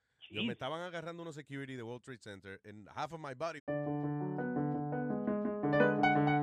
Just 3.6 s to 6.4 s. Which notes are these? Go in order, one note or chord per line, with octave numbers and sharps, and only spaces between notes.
D3 D5
D3
D3
F#3
B3
D3
D3
B3
G#3
G#3
G#3
D3
D5
G#3 B4
D3
F#5
D3
F#5